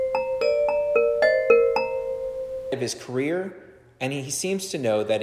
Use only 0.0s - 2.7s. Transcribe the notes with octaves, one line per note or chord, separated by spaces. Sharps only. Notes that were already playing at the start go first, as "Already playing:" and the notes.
Already playing: C5
A#5
A#4 D5
A#5
A#4
C5 D#5
A#4
A#5